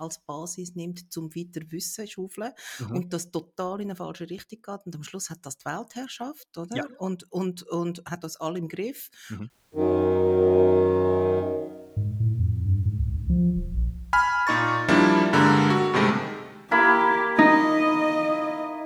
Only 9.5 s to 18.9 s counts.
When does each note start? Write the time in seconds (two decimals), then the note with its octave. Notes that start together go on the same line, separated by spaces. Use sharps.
9.75 F#2 D#3
11.97 G#2
12.20 A2
12.39 F2
12.65 G2
12.86 G#2
12.99 C#2
13.17 C#2
13.30 F3
13.56 D#1
13.74 A#1
14.13 G#5 B5 F6
14.47 A#2 D#4 C#6 A6
14.88 F3 G3 A#3 D4 E4
15.33 G2 D3 G3 G#3 A#3 A#5
15.70 F#4
15.93 G2 C3 D#3 G#3 A3
16.71 A#3 E4 G4 B5
17.39 D#4 D#5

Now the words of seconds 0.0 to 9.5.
als Basis nimmt, zum weiter Wissen schaufeln mhm. und das total in eine falsche Richtung geht und am Schluss hat das die Weltherrschaft, oder? Ja. Und, und, und hat das alle im Griff mhm.